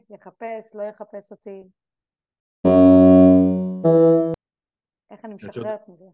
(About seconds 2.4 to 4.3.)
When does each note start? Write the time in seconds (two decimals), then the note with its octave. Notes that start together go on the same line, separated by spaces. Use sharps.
2.65 F#2
3.84 E3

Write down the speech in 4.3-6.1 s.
איך אני משחררת מזה?